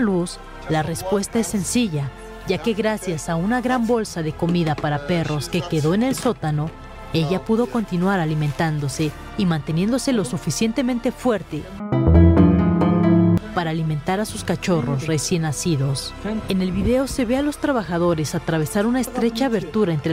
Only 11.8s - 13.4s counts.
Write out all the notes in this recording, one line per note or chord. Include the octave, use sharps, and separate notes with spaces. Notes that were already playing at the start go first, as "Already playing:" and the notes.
Already playing: G#3
C3 E4
E2
F2 E4
G2 F3
G#3
G#2 F3
E4